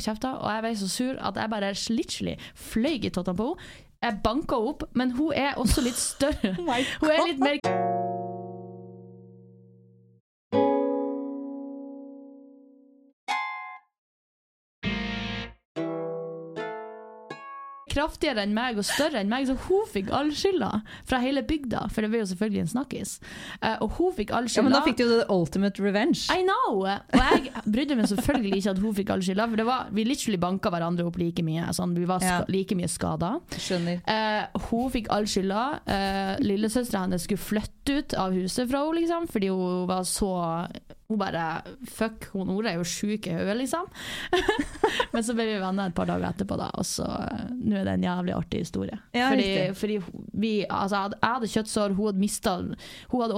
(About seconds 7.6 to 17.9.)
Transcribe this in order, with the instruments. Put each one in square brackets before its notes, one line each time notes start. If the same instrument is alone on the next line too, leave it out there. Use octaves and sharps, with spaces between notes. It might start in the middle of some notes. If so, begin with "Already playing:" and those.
[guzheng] A#2 F#3
[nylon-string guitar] B3 C#4 G#4
[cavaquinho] F#5 G#5 A5 C6
[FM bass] A1 [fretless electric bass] A2 G3 A3 [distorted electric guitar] F3 A#3
[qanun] E3 G3 E5 C#6
A3 A4 B4 F5
C#5 G#5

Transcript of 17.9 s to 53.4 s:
kraftigere enn meg og større enn meg, så hun fikk all skylda fra hele bygda. For det var jo selvfølgelig en snakkis. Eh, og hun fikk all skylda. Ja, men da fikk du jo the ultimate revenge. I know! Og jeg brydde meg selvfølgelig ikke at hun fikk all skylda, for det var, vi literally banka hverandre opp like mye. Sånn, vi var Ja. like mye skada. Skjønner. Eh, hun fikk all skylda. Uh, Lillesøstera hennes skulle flytte ut av huset fra henne, liksom, fordi hun var så Hun bare Fuck, hun Nora er jo sjuk i hodet, liksom. Men så ble vi venner et par dager etterpå, da, og så eh, Nå er det en jævlig artig historie. Ja, fordi, fordi vi Altså, jeg hadde, kjøttsår, hun hadde mista Hun hadde